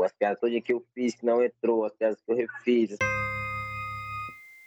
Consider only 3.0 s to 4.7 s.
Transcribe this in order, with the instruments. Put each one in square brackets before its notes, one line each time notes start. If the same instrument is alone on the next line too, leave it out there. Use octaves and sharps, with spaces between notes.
[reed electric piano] C#2 G#2 [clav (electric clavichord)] C5 [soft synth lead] D#6 [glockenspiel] C7